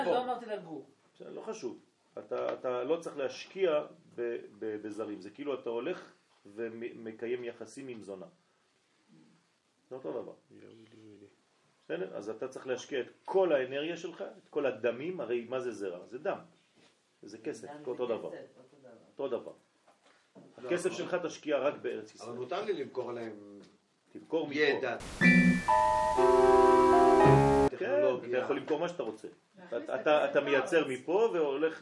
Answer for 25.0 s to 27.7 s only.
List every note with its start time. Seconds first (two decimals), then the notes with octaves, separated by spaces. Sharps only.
25.21 F3 F#3 B3 A6 B6 D7
25.68 D#5 A5 B5
26.17 C4 E4 F#4 G4
26.93 F5
27.20 C#2 D#5 G#5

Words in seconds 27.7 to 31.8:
כן, טכנולוגיה. אתה יכול למכור מה שאתה רוצה. אתה, את אתה, מייצר. מפה והולך